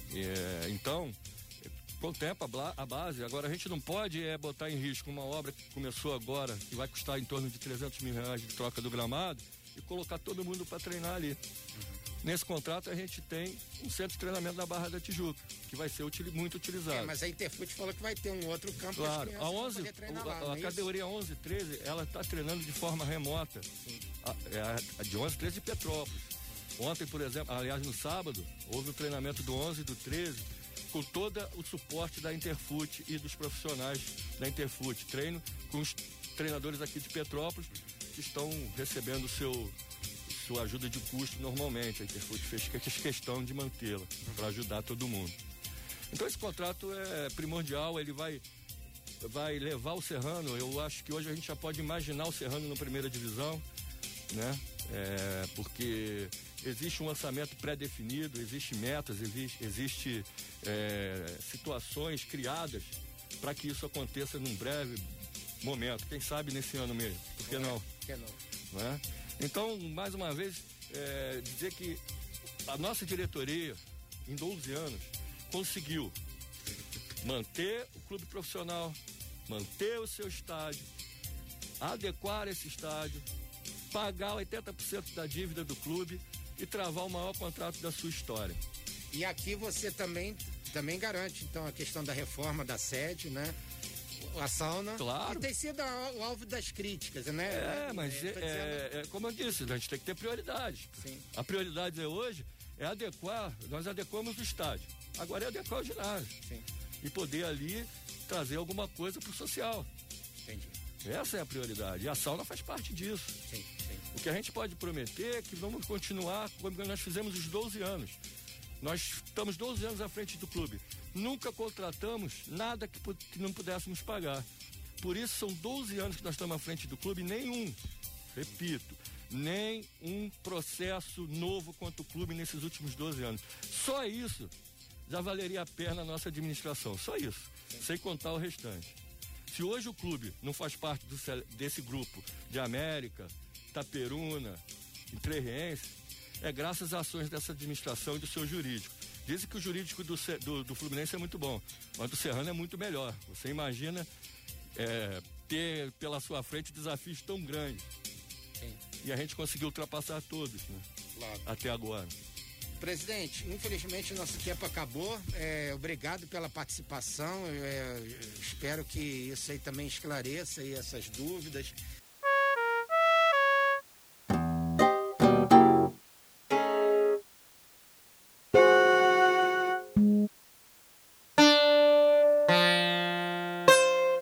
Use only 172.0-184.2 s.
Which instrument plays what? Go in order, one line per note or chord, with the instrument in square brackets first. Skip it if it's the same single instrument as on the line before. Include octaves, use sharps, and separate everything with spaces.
[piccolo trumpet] C#5
A#4
E5
C#5
[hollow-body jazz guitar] E2 G2
G4 C5 D#5
D#2 B2 G3
F#2 C#3 A#3 E4 G4 G5
[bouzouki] A3 C#4 D#4 G#4
[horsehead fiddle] F#4 F#5 [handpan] G#4 C5
[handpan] G#3
[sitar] D4
F3
C5